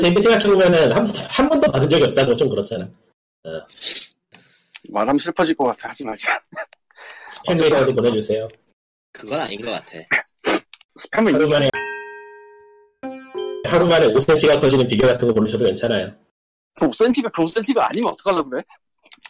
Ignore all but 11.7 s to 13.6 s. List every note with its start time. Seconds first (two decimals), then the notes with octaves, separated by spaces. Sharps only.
11.74 G#4 A#5 G6 A#6 D#7 E7
13.03 C4
13.35 F#4 G#4 G7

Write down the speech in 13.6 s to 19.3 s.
하루 만에 5cm가 커지는 비교 같은 거 보내셔도 괜찮아요. 그 5cm가 그 5cm가 아니면 어떡하려고 그래?